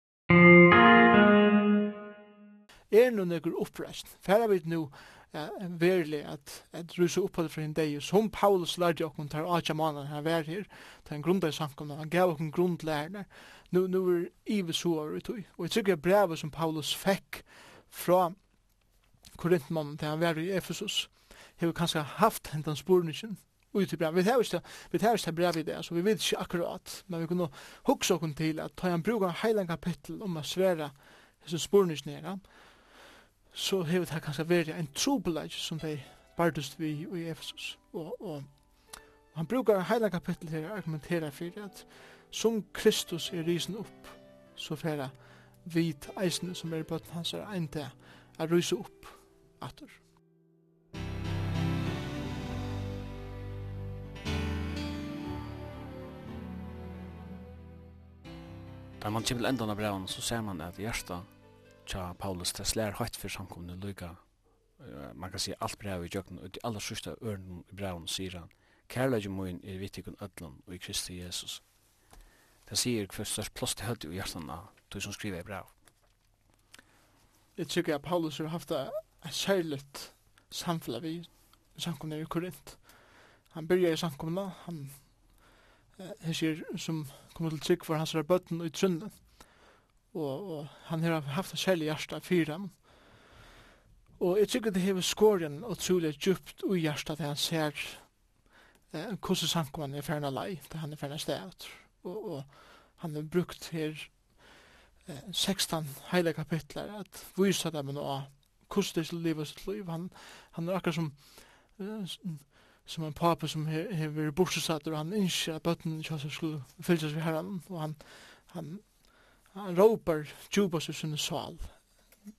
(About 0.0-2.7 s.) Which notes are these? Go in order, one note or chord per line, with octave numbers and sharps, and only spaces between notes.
F3
A#3 F4 G#4
G#3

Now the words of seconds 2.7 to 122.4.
er nå nøkker oppreist. Færa vi nå ja, verlig at, at rusa oppholdet for en dag, som Paulus lærte okken tar atja mannen han vær her, det er en grunn av samkomna, han gav okken grunnlærne, nå, nå er ivis hoar ut og jeg tykker brevet som Paulus fikk fra Korintmannen til han var i Efesus, har vi kanskje haft hentan spurnisjen, ut i brev. Vi tar ikke, vi tar ikke brev i det, så vi vet ikke akkurat, men vi kunne hukse okken til at ta en bruk av heilen kapittel om å svære hese spurnis nere, så hevet det kanskje vært en trobelag som de bardust vi i Efesus. Og, og, og han brukar heilen kapittel til å argumentere for at som Kristus er risen opp, så færa vit eisene som er i bøtten hans er ein til er rysa opp atter. Da man kommer til enden av breven, så ser man at hjertet tja Paulus, det slær høyt for samkomne lykka. Man kan si alt brev i jøkken, og de aller sørste ørene i breven sier han, Kærleggje moin er vittig vittikon ødlan og i Kristi Jesus. Det sier hver størst plass til høyt i hjertet av du som skriver i brev. Jeg tykker at Paulus har haft et særligt samfunn vi samkomne i Korint. Han byrjar i samkomne, han hesir som kommer til trygg for hans er bøtten i trunnen. Og, og han har haft en kjærlig hjärsta fyrir dem. Og jeg tykker det hever skåren utrolig djupt ui hjärsta til han ser eh, hvordan sankoman er ferna lei, til han er ferna stedet. Og, og han har brukt her eh, 16 heile kapitler at vysa dem og hvordan det er livet sitt liv. Han, han er akkurat som eh, som en pappa som har vært bortsatt, og han innskjer at bøtten ikke skulle fylles ved herren, og han, han, han råper djubas i sin sal.